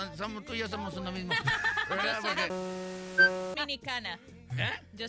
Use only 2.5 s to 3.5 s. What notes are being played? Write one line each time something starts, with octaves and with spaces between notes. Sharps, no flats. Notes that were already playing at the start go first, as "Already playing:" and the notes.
Already playing: F#3
F#3 G6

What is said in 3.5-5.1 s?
dominicana. ¿Eh? Yo